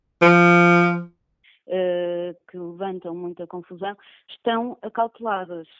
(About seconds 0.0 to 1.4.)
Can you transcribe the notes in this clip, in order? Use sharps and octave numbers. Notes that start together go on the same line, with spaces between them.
F3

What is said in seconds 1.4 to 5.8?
uh, que levantam muita confusão, estão acauteladas,